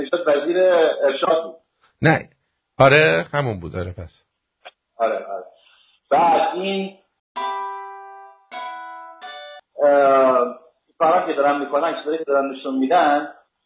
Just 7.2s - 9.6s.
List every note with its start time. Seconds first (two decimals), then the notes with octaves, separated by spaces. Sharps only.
7.36 G4 E5 B5 D6
8.52 E4 E5 F#5
9.22 D5 F#5